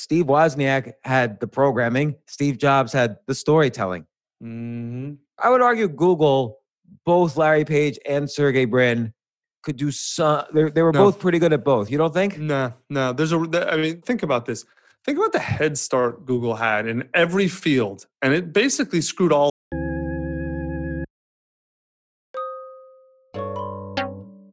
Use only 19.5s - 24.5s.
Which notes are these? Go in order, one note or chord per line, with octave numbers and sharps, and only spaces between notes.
D2 E3 C4 G#5
C5 D#6
G2 A4 C#5 C#6
B5 C6
C4 C#4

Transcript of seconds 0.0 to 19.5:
Steve Wozniak had the programming, Steve Jobs had the storytelling. Mm-hmm. I would argue Google, both Larry Page and Sergey Brin could do some, they, they were No. both pretty good at both. You don't think? Nah, no. There's a. I mean, think about this. Think about the head start Google had in every field, and it basically screwed all